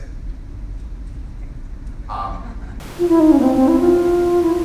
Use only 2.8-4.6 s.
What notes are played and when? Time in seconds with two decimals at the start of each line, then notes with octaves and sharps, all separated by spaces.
2.99 F4
3.08 E4
3.20 D#4
3.32 C#4
3.39 B3
3.43 C4
3.56 C4
3.68 E4
3.80 F4
4.42 E4